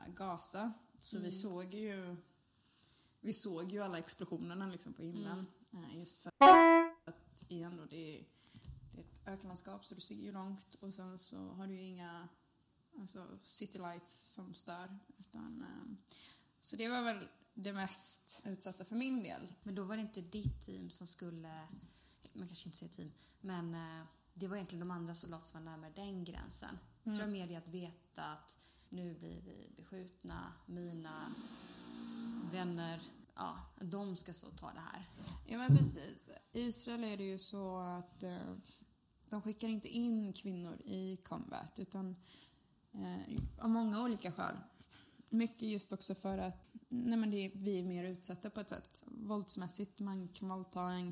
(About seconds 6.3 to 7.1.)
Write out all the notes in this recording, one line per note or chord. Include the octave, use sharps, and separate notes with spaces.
C#4
F#4
E4